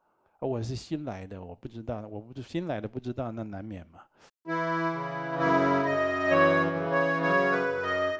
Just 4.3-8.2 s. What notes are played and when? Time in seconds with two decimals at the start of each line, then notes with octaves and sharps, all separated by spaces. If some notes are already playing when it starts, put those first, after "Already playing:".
4.47 E3 E4
4.93 C#3
5.39 F#2 E4
5.85 F#2 D#5
6.30 E3 C#5
6.76 C#3
6.92 C#5
7.21 F#2 C#5
7.52 B4
7.68 F#2
7.83 D#5